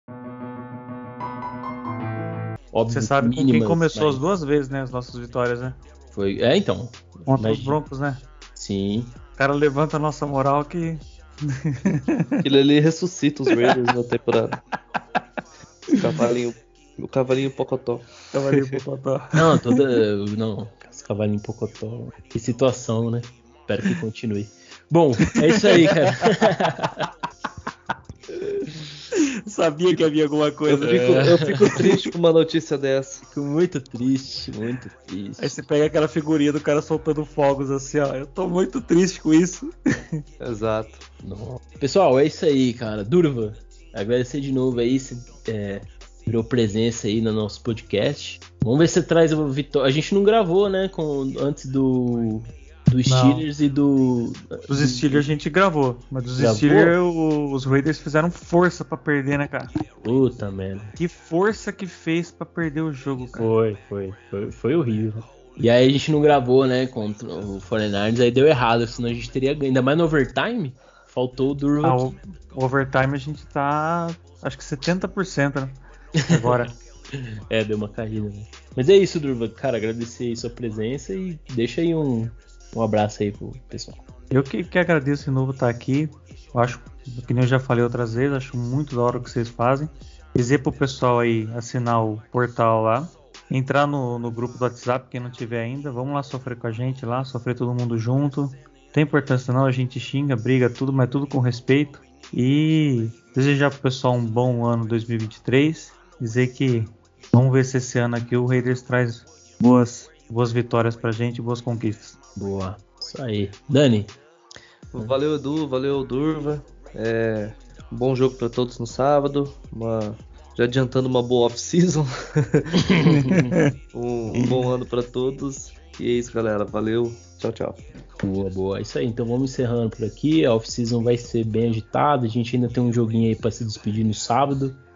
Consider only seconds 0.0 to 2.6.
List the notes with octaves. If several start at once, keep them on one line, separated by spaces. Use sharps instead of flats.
B2
B2
B2
B2
B2
B2
B2
B2 B5
B2
B5
B2
C6
B2
A2 C6
A2
E3
A2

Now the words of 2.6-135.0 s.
óbvias Você sabe com quem mínimas, começou mas as duas vezes, né? As nossas vitórias, né? Foi, é, então. Contra Mas- os Broncos, né? Sim. O cara levanta a nossa moral que. Aquilo ali ressuscita os Raiders na temporada. Cavalinho, o cavalinho pocotó. Tava ali pro Totó. Não, toda. Não, os cavalinhos pocotó. Que situação, né? Espero que continue. Bom, é isso aí, cara. Sabia que havia alguma Eu coisa. fico, eu fico triste com uma notícia dessa. Fico muito triste, muito triste. Aí você pega aquela figurinha do cara soltando fogos assim, ó. Eu tô muito triste com isso. Exato. Nossa. Pessoal, é isso aí, cara. Durva, agradecer de novo aí, se é, virou presença aí no nosso podcast. Vamos ver se você traz a vitória. A gente não gravou, né, com, antes do, do Steelers e do... Dos Steelers a gente gravou, mas dos Gravou? Steelers os Raiders fizeram força pra perder, né, cara? Puta merda. Que força que fez pra perder o jogo, cara. Foi, foi, foi, foi horrível. E aí a gente não gravou, né, contra o 49ers, aí deu errado, senão a gente teria ganho. Ainda mais no overtime, faltou o Durva. Ah, o overtime a gente tá, acho que 70%, né? Agora. É, deu uma caída, né? Mas é isso, Durva. Cara, agradecer aí sua presença e deixa aí um, um abraço aí pro pessoal. Eu que, que agradeço de novo estar aqui. Eu acho, que nem eu já falei outras vezes, acho muito da hora o que vocês fazem. Dizer pro pessoal aí assinar o portal lá. Entrar no, no grupo do WhatsApp, quem não tiver ainda. Vamos lá sofrer com a gente lá, sofrer todo mundo junto. tem importância não, a gente xinga, briga, tudo, mas tudo com respeito. E desejar pro pessoal um bom ano 2023. Dizer que vamos ver se esse ano aqui o Raiders traz boas, boas vitórias pra gente, boas conquistas. Boa. Isso aí. Dani. Valeu, Edu. Valeu, Durva. É, um bom jogo para todos no sábado. Uma, já adiantando uma boa off-season. um, um bom ano para todos. E é isso, galera. Valeu. Tchau, tchau. Boa, boa. É isso aí. Então vamos encerrando por aqui. A off-season vai ser bem agitada. A gente ainda tem um joguinho aí para se despedir no sábado.